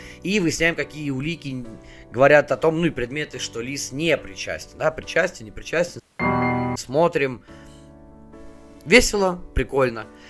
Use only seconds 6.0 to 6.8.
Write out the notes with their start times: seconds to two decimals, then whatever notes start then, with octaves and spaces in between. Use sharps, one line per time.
6.20 E2 B2 G3 C7
6.42 C7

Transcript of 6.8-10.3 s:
Смотрим. Весело, прикольно.